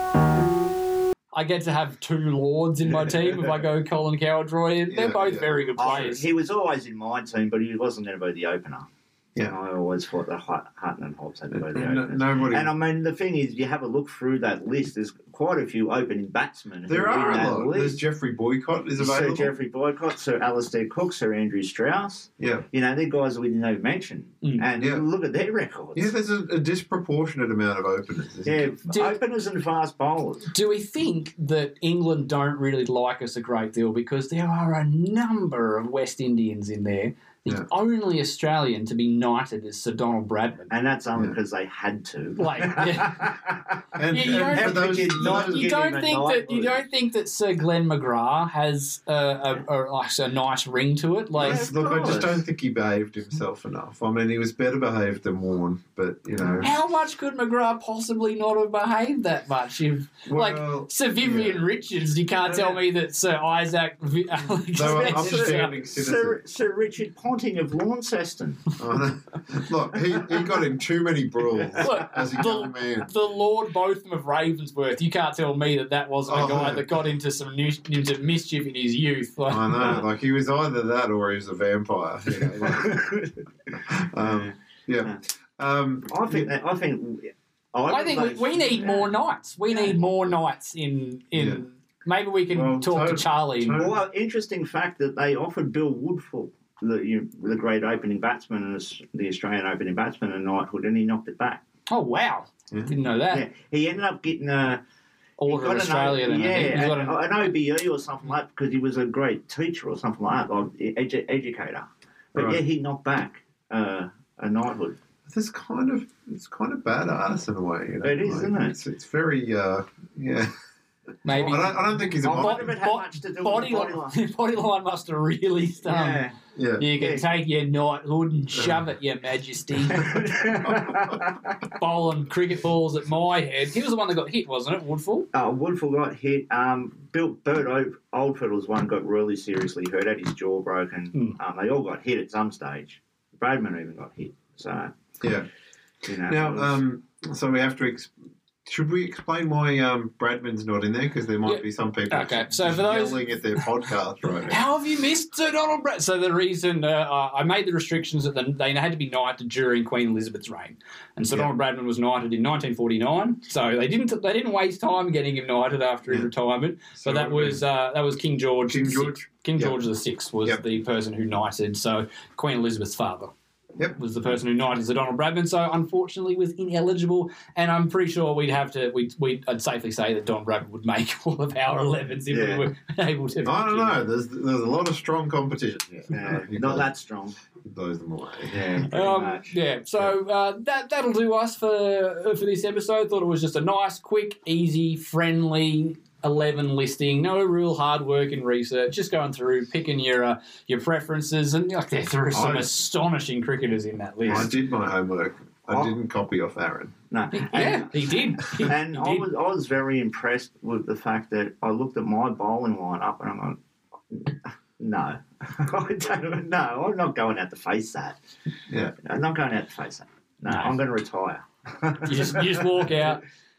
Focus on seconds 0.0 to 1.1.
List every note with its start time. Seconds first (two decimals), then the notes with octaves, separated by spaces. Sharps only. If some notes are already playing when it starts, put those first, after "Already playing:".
Already playing: F#4
0.14 D#2 D#3
0.37 F3